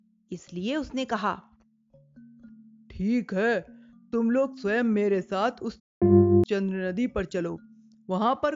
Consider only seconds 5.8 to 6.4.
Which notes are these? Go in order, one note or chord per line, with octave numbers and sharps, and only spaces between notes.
G2 G3 F4